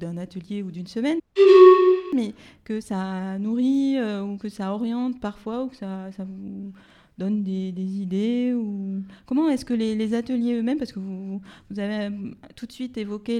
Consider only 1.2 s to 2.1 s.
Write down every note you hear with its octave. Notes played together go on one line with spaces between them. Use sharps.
G4
F#4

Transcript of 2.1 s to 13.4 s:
mais que ça nourrit euh, ou que ça oriente parfois ou que ça, ça vous donne des, des idées ou comment est-ce que les, les ateliers eux-mêmes, parce que vous, vous avez euh, tout de suite évoqué